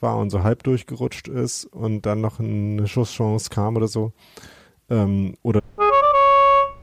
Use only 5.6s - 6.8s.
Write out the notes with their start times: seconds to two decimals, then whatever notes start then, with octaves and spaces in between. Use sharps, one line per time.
5.80 G#4
5.91 C#5
6.02 D5
6.13 C#5